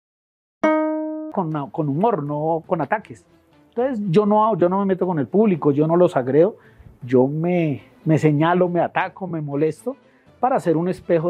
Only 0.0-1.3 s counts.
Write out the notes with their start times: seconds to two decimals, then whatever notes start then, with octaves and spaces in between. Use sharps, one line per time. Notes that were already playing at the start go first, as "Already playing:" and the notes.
0.63 D#4